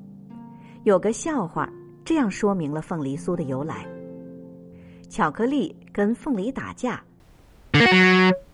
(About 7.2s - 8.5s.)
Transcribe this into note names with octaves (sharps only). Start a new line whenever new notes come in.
D3
A#3
F#4
F#3